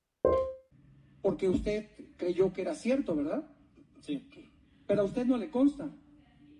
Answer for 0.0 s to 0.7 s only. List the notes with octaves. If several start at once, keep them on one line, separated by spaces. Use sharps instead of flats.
C5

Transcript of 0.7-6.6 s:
Porque usted creyó que era cierto, ¿verdad? sí, Pero a usted no le consta.